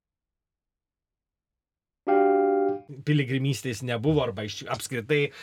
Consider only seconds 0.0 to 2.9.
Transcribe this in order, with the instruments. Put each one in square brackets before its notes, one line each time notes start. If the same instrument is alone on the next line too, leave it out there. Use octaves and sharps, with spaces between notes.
[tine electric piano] D4 F#4 G4 F5 G5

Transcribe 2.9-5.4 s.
piligrimystės nebuvo arba iš, apskritai